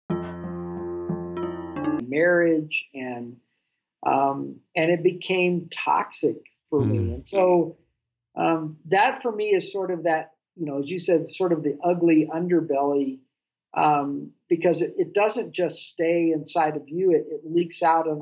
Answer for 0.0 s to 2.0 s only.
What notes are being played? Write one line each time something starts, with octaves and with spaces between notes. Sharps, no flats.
F2 F4
F3
F3
F2
F4
F3 E4
D3 D4
D#4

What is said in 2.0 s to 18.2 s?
marriage, and um, and it became toxic for mm. me. And so um, that for me is sort of that, you know, as you said, sort of the ugly underbelly. Um, because it, it, doesn't just stay inside of you, it, it leaks out on